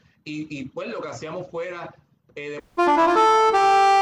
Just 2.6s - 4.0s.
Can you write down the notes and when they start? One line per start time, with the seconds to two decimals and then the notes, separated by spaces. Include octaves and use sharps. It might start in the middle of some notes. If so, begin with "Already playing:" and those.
2.78 F4
2.87 D4
2.97 E4
3.06 F4
3.15 A4
3.53 G4